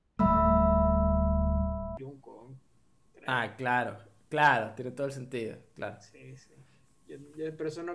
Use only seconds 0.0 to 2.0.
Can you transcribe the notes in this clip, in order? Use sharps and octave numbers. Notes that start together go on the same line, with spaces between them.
D1 G3 A3 E5 B5 E6